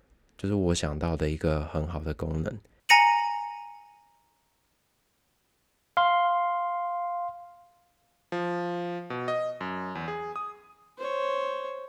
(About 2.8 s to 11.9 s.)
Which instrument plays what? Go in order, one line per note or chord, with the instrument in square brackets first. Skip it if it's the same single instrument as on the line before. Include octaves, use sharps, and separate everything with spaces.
[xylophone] G#5 A#5 A#6 C#7 D#7 F#7
[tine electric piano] F5 C6
[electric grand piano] F3
B2
D#5
F#2
E2
G#4
D#6
[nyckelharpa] C5 C#5